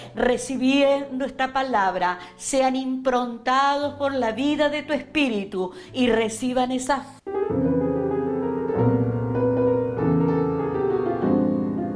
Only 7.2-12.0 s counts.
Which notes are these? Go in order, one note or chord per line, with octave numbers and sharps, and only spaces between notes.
G4
G#4
A4
F2 C#3 E3 A#4
B4
G#4
G4
G#4
A4
A#4
A#4
A4
C2 A#2 F#3 B3 A#4
B4
B4
A#4
E2 C#3 E3 A4
A#4
A4
G#4
G4
F#4
F4
G2 D3 F3 G#3 C4 F#4
F4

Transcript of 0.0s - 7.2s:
recibiendo esta palabra, sean improntados por la vida de tu Espíritu y reciban esa fe